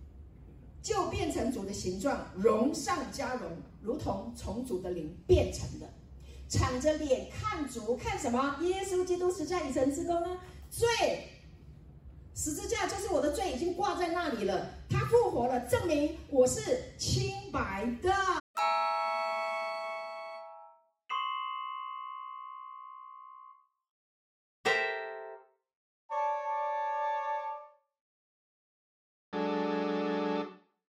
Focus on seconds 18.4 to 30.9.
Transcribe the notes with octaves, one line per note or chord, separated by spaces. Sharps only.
E5 G#5 A#5 C#6 E6
C6 C#6 D#6 C7 E7 F#7
G4 A4 A#4 C5 E5 G5
C#5 D5 A5
F#3 G#3 D4 A4